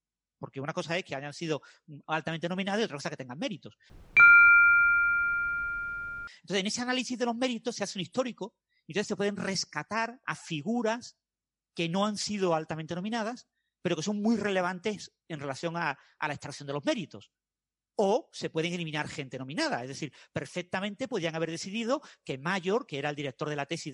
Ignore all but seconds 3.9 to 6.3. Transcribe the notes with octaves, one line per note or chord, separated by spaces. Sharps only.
F6 D7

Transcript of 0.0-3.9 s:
Porque una cosa es que hayan sido altamente nominados y otra cosa es que tengan méritos.